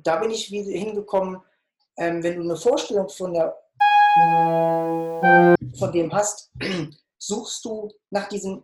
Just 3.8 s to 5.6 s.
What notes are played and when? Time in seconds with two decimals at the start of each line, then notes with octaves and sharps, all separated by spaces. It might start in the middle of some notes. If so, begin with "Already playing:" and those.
Already playing: G#5
4.18 E3
5.23 F3 G5